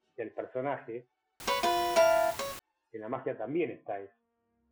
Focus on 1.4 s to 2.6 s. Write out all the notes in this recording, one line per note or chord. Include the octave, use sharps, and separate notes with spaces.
B4 C#5
F4 B4
E4 F5 A5
C#5